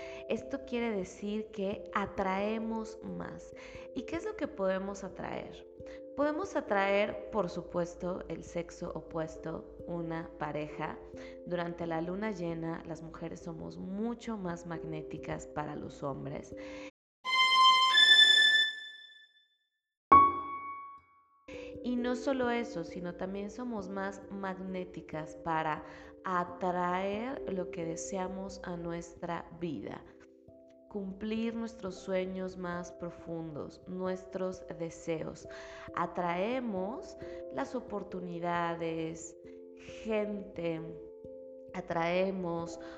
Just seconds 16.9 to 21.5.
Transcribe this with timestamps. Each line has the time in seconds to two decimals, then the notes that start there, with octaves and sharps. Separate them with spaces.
17.28 C6
17.94 A6
20.12 C#6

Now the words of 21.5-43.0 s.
Y no solo eso, sino también somos más magnéticas para atraer lo que deseamos a nuestra vida cumplir nuestros sueños más profundos, nuestros deseos. Atraemos las oportunidades, gente, atraemos